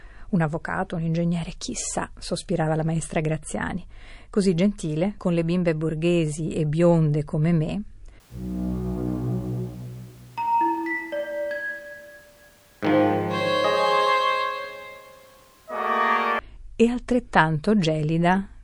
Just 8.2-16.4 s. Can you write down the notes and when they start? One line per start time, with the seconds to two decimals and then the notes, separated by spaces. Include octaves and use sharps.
8.31 B1
10.38 A#5
10.61 E4
10.86 B6
11.12 D5
11.51 G#6
12.83 G#2 D#3 F3
13.30 C5 C#5
13.64 G#4 D#5
15.70 A3 A#3 F#4 G#4 D5 D#5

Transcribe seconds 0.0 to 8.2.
Un avvocato, un ingegnere, chissà, sospirava la maestra Graziani. Così gentile, con le bimbe borghesi e bionde come me,